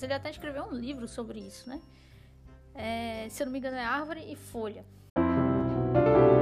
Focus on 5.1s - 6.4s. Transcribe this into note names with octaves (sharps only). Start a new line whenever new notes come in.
F2 C4 E4
C3 G3 C4
B1
B2 B3
C2 D4 F4
A4
B2 G3 C4 E4 G4